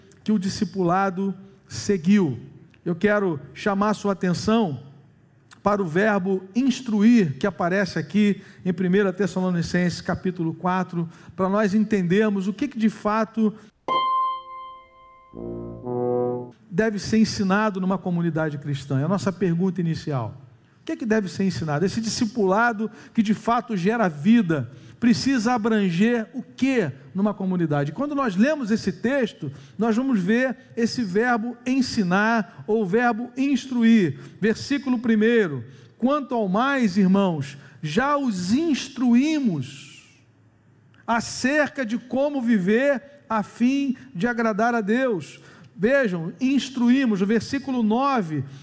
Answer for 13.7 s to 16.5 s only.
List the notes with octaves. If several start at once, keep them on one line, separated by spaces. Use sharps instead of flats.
C6
A#1
A1 B2 B4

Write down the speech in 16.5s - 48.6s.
deve ser ensinado numa comunidade cristã. É a nossa pergunta inicial. O que, que deve ser ensinado? Esse discipulado que de fato gera vida, precisa abranger o que numa comunidade? Quando nós lemos esse texto, nós vamos ver esse verbo ensinar ou verbo instruir. Versículo 1: Quanto ao mais, irmãos, já os instruímos acerca de como viver a fim de agradar a Deus. Vejam, instruímos, no versículo 9: